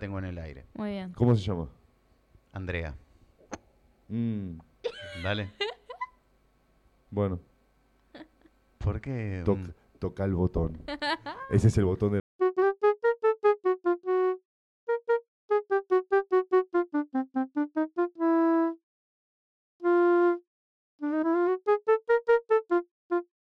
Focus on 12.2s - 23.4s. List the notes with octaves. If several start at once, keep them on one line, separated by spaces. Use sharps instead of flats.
F#4
F#4
G4
G#4
A#4
A4
G#4
F#4
F4
F#4
A#4
A#4
G#4
G4
F#4
G4
F#4
F#4
F4
D4
C4
C4
D4
D#4
F4
E4
F4
D4
D#4
E4
F4
F#4
G#4
A4
A#4
A#4
A4
F4
F4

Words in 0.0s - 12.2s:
tengo en el aire. Muy bien. ¿Cómo se llama? Andrea, Mm, dale. bueno, ¿Por qué? toc- toca el botón. Ese es el botón de